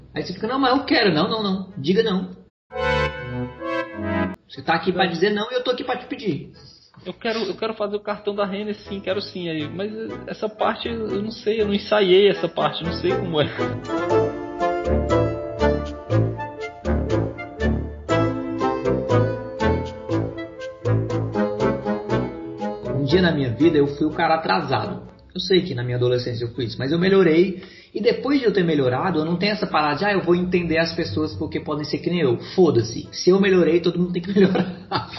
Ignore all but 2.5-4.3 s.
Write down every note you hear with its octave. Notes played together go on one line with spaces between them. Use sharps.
D2 A4 B4 C5 F#5
B2
E4 C5 C#5
F#2 G#3 D#4 E4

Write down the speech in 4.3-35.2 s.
Você tá aqui para dizer não e eu tô aqui para te pedir. Eu quero, eu quero fazer o cartão da Renner, sim, quero sim aí. Mas essa parte eu não sei, eu não ensaiei essa parte, não sei como é. Um dia na minha vida eu fui o cara atrasado. Eu sei que na minha adolescência eu fui isso, mas eu melhorei. E depois de eu ter melhorado, eu não tenho essa parada de, ah, eu vou entender as pessoas porque podem ser que nem eu. Foda-se. Se eu melhorei, todo mundo tem que melhorar.